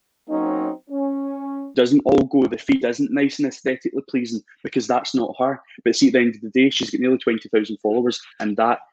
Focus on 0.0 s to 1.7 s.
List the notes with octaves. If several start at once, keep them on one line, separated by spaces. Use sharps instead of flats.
F#3 A#3 C4 C#4 D#4
C#4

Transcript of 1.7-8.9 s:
doesn't all go, the feed isn't nice and aesthetically pleasing because that's not her. But see, at the end of the day, she's got nearly 20,000 followers and that